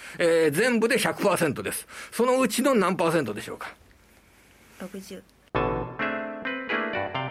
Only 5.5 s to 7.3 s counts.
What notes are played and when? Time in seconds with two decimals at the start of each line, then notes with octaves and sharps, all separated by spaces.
5.55 A1 B2 D3 A4 G#5 A5
5.99 A3 C4 D4 G#4 E5
6.45 C4 B4
6.69 A3 A#3 D4 E4 G#4 B4
6.93 G2 F#4 D5
7.15 C3 D5 F5 G5